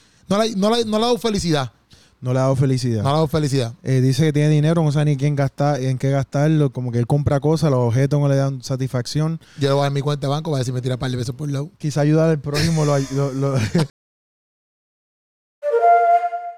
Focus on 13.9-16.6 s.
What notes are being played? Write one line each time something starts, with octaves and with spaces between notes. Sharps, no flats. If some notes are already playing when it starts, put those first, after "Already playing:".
D5
A#4
F5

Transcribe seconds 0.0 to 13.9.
No le, no, le, no le ha dado felicidad. No le ha dado felicidad. No le ha dado felicidad. Eh, dice que tiene dinero, no sabe ni quién gastar, en qué gastarlo. Como que él compra cosas, los objetos no le dan satisfacción. Yo le voy a dar mi cuenta de banco para ver si me tira un par de pesos por lado. Quizá ayudar al prójimo, lo, lo- lo-